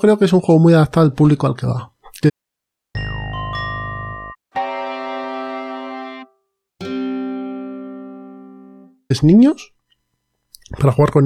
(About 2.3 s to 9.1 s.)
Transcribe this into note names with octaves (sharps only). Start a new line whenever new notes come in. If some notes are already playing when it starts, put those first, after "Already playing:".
G#1 G#2 C3 D#3 A#6 F7
C6
D6 A#6
C4 G4 C#5 E5 G5 A#5
G3 C4